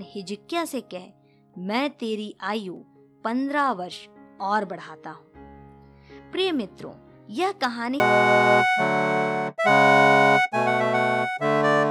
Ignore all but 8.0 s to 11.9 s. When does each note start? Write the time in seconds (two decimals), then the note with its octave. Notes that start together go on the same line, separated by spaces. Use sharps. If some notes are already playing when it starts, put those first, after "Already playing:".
Already playing: B2 G#3 F#5
8.78 D3 F#3 A3
9.59 E5
9.66 C#3 G#3 F#5
10.53 B2 A3 G#5
10.67 F#5
10.80 E5
10.93 F#5
11.40 D3 A3 E5
11.63 D5